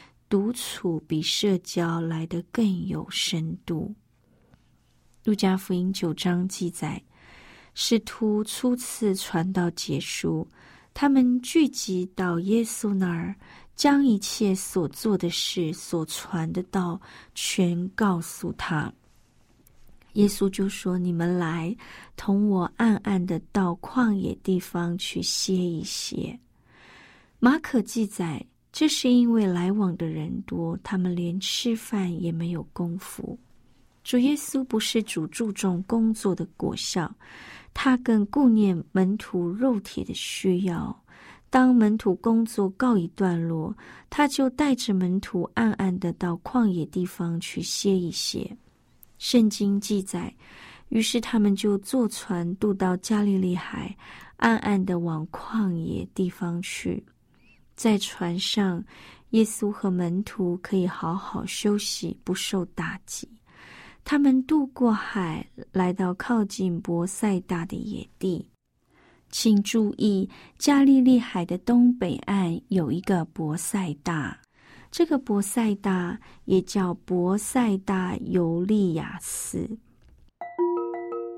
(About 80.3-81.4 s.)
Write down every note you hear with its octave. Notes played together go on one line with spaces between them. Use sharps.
F5
F4
A#4
F5
A#4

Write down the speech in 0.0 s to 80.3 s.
独处比社交来得更有深度。路加福音九章记载，使徒初次传道结束，他们聚集到耶稣那儿。将一切所做的事、所传的道，全告诉他。耶稣就说：“你们来，同我暗暗的到旷野地方去歇一歇。”马可记载，这是因为来往的人多，他们连吃饭也没有功夫。主耶稣不是主注重工作的果效，他更顾念门徒肉体的需要。当门徒工作告一段落，他就带着门徒暗暗的到旷野地方去歇一歇。圣经记载，于是他们就坐船渡到加利利海，暗暗的往旷野地方去。在船上，耶稣和门徒可以好好休息，不受打击。他们渡过海，来到靠近博塞大的野地。请注意，加利利海的东北岸有一个博塞大，这个博塞大也叫博塞大尤利亚斯。